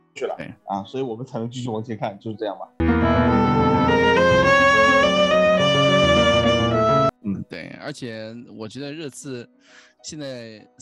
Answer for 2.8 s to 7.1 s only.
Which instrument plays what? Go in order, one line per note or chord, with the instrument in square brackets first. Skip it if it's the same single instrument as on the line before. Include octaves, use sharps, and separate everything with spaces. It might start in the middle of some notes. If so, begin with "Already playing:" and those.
Already playing: [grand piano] E2
A#3
[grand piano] B2 [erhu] E4
[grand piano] B2
[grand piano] G3 [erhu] A4
[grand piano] D3
F2
F2
[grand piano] G#3 [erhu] A#4
[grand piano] G#3
[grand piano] F3 [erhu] C5
[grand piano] C2
[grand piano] C4 [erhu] C#5
[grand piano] C4
A3
C4
[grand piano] F#3 [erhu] D5
[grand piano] F#3
[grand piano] F#3 [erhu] D#5
[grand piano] F#3
[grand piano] C#3 [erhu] D5
[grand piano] C#3
F#3
E2
A#3
A#2
[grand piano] A#3 [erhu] D5
[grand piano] A#2
[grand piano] A3 [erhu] E5
[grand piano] C#3